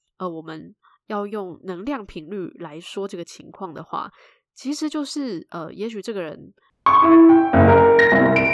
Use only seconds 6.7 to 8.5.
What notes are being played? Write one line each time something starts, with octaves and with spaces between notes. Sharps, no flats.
C#6
E4
G5
F#1
A#4
A#6
C2
D7